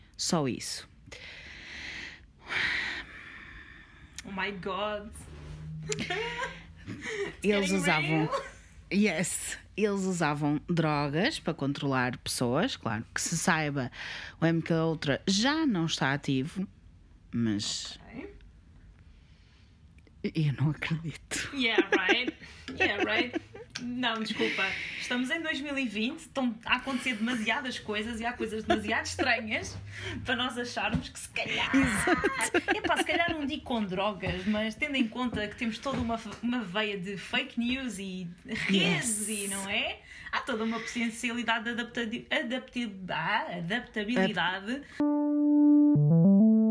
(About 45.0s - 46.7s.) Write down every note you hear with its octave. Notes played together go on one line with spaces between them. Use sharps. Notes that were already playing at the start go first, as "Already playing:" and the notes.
Already playing: D4
D3
E3
G3
A3